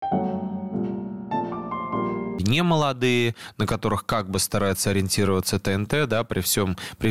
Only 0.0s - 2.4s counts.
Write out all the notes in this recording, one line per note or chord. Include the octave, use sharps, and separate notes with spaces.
G5
G1 F#2 F#3 A3 F#5
C2 A#2 A3
A#1 A#2 A3 A5
D6
C6
A#1 A#2 G3 A#3 C6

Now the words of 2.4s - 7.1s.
не молодые, на которых как бы старается ориентироваться ТНТ, да, при всем, при